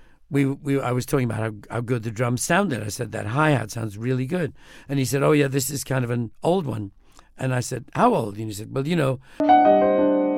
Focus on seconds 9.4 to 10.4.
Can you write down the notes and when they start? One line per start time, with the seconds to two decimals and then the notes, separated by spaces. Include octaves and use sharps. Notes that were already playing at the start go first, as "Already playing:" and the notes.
Already playing: D4 D#5
9.49 F#5
9.65 G3 D#5
9.81 C5
9.98 D4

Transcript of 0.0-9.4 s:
we, we I was talking about how, how good the drums sounded. I said that hi hat sounds really good, and he said, "Oh yeah, this is kind of an old one." And I said, "How old?" And he said, "Well, you know,